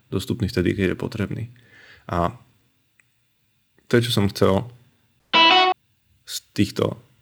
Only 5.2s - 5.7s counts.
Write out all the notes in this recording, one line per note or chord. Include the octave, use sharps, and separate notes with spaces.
E4
F#4